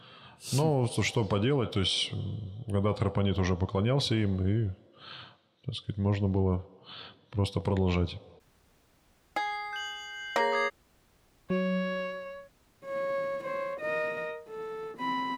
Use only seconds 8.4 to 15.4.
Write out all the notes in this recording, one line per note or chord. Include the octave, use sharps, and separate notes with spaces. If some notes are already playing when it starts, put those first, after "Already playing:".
G#4 C7
G6 F#7
A#3 G#4 C#5 A#6 C7
D6 D#6 G#6 C7
F#3 C#5
C#5
C5 C#5
A#4 D#5
A4
C4 B5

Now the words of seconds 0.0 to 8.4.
Ну, что поделать, то есть Гадат Рапанит уже поклонялся им, и, так сказать, можно было просто продолжать.